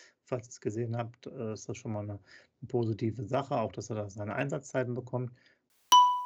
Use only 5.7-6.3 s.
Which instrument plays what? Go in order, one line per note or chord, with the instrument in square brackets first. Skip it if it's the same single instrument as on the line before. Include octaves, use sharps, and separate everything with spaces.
[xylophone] B5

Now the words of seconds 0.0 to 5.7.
Falls ihr es gesehen habt, äh, ist das schon mal eine, eine, positive Sache, auch dass er da seine Einsatzzeiten bekommt.